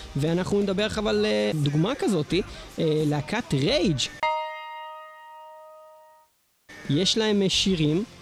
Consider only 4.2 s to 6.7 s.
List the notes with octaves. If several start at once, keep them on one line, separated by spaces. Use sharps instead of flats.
D#5 A#5 C7